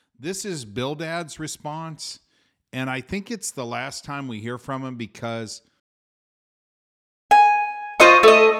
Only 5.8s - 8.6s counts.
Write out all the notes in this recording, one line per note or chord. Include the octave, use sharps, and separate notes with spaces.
G#5
F4 C5 D#5 C#6
A3 D#5